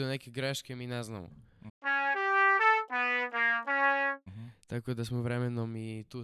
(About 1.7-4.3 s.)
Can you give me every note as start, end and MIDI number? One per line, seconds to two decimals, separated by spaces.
1.85 2.10 61
2.15 2.59 67
2.60 2.79 69
2.91 3.24 59
3.33 3.58 58
3.67 4.11 61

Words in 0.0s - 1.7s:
do neke greške mi ne znamo.